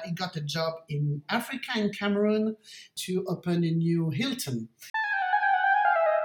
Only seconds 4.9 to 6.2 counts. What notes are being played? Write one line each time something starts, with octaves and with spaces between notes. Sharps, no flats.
A5
G#5
G5
F#5
G#5
G5
F#5
G5
G#5
F5
E5
D#5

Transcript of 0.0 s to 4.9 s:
he got a job in Africa in Cameroon to open a new Hilton